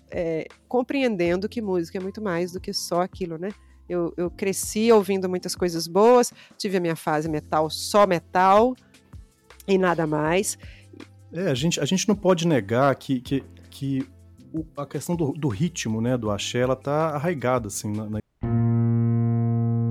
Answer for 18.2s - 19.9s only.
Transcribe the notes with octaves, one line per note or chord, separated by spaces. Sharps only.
A#2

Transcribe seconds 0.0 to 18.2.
é, compreendendo que música é muito mais do que só aquilo, né? Eu, eu cresci ouvindo muitas coisas boas, tive a minha fase metal, só metal e nada mais. É, a gente, a gente não pode negar que, que, que o, a questão do, do, ritmo, né, do axé, ela tá arraigada, assim, na, na